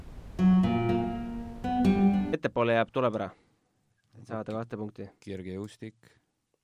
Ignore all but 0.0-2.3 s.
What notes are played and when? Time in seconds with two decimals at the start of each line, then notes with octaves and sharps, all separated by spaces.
0.39 F#3
0.63 A#2
0.89 A#3
1.64 B3
1.85 G3
2.13 D4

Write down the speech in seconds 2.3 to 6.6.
ettepoole jääb, tuleb ära? et saada kahte punkti. kergejõustik,